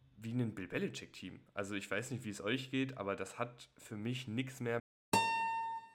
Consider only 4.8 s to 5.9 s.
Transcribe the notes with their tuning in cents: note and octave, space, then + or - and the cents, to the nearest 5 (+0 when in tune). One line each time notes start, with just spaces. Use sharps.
A#5 -45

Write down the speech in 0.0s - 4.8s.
wie ein Bill Belichick-Team. Also ich weiß nicht, wie es euch geht, aber das hat für mich nichts mehr